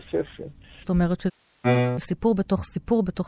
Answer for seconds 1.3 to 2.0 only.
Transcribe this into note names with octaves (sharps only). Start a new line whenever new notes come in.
B2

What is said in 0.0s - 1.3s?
הספר. זאת אומרת של